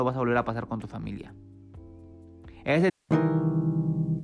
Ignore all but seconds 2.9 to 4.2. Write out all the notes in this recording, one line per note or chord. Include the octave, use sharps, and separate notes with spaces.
C2 D#3 E3 A#4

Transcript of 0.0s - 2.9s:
lo vas a volver a pasar con tu familia. Ese